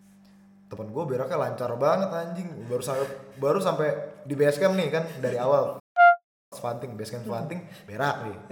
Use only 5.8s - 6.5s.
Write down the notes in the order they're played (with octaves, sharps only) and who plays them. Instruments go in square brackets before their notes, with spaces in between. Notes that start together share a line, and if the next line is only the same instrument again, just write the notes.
[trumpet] F5